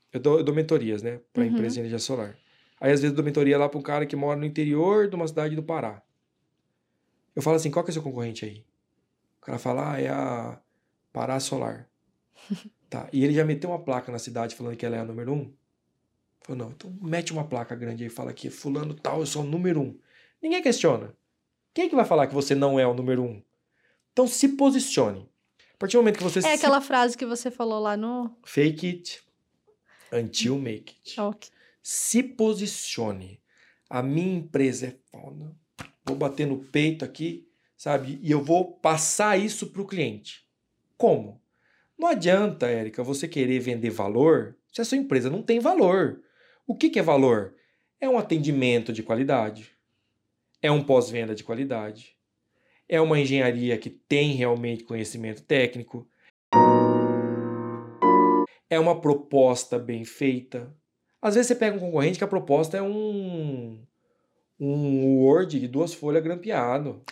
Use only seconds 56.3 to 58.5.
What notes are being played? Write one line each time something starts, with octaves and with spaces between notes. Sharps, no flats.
A#2 F#3 B3 D#4 A#5
F#3 A#3 D4 F4 B5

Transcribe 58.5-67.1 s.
É uma proposta bem feita. Às vezes você pega um concorrente que a proposta é um um Word de duas folhas grampeado.